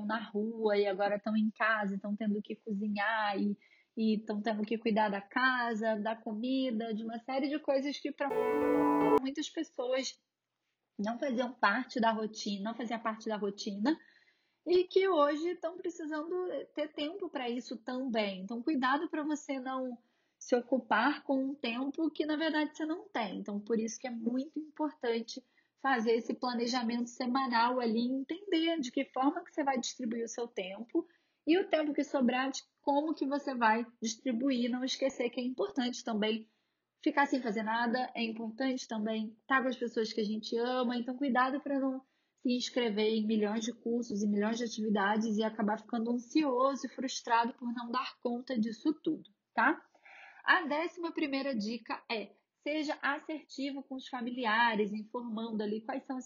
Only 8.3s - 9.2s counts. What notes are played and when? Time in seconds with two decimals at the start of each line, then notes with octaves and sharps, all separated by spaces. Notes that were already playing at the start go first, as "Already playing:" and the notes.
Already playing: E3 B3 A4 B4 C#5
8.49 D4
8.62 B4
8.74 E3
9.01 E3 A4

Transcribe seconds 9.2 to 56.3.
muitas pessoas não faziam parte da rotina, não fazia parte da rotina e que hoje estão precisando ter tempo para isso também. Então, cuidado para você não se ocupar com um tempo que na verdade você não tem. Então, por isso que é muito importante fazer esse planejamento semanal ali, entender de que forma que você vai distribuir o seu tempo e o tempo que sobrar, de como que você vai distribuir. Não esquecer que é importante também Ficar sem fazer nada é importante também. Tá com as pessoas que a gente ama, então cuidado para não se inscrever em milhões de cursos e milhões de atividades e acabar ficando ansioso e frustrado por não dar conta disso tudo, tá? A décima primeira dica é seja assertivo com os familiares, informando ali quais são os